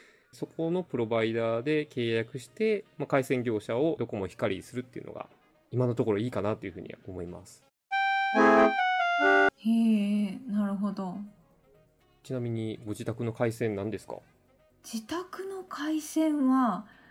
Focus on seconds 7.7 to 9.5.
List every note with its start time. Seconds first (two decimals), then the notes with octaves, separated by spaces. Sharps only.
7.92 G5
8.35 A3 C4 E4 G#4 G#5
8.56 G5
8.78 F#5
8.99 F5
9.20 D4 G4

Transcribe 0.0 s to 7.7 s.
そこのプロバイダーで契約して、まあ、回線業者をどこも光にするっていうのが今のところいいかなというふうには思います。